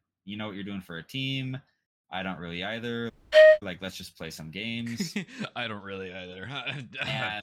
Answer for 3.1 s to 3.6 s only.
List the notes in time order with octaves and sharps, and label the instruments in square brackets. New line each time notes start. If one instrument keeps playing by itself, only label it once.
[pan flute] D#5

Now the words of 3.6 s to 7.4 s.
Like let's just play some games. I don't really either. I